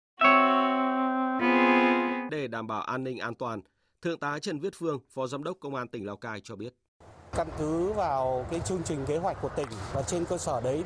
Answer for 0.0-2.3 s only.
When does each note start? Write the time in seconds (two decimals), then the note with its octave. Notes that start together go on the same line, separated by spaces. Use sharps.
0.21 C4 F#4 C#5 E5
1.40 B3 C4 F4 G#4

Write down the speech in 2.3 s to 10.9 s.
đề đảm bảo an ninh an toàn. Thượng tá Trần Viết Phương, Phó Giám đốc Công an tỉnh Lào Cai cho biết. Căn cứ vào cái chương trình kế hoạch của tỉnh và trên cơ sở đấy